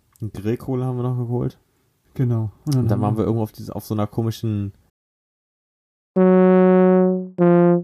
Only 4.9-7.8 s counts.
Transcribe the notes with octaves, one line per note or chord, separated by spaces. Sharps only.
F#3
F3